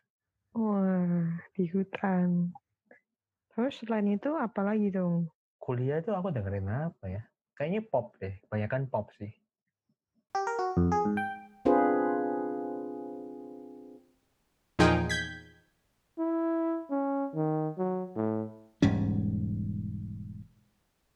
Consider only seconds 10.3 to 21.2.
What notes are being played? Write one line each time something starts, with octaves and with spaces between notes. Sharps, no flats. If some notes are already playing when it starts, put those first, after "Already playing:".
G4
A#4
F#4
F2
G#4
G#2
G5
C4 D4 F4 G#4 B4 C5
E2 A#2 F3 D#4 G#4 G5
G6 G#6 B6
E4
C#4
D#3
F#3
A2
E1 G#2 G3 C#4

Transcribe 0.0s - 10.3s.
Wah, di hutan. Terus selain itu apa lagi dong? Kuliah itu aku dengerin apa ya? Kayaknya pop deh, kebanyakan pop sih.